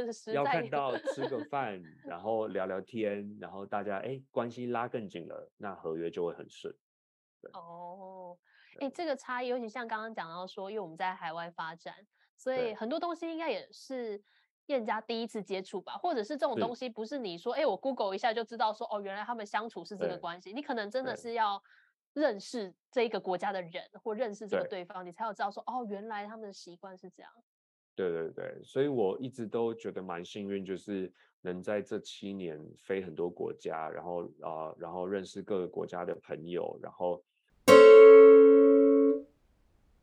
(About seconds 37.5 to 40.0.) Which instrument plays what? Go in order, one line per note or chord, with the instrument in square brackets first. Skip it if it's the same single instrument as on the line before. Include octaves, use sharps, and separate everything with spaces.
[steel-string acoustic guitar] C#4 A4 C5 C#5